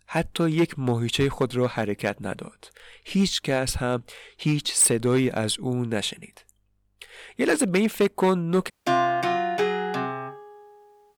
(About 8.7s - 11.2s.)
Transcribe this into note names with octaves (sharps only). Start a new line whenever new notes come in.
C3 F4
F#3 F4
F#3 G#4
C3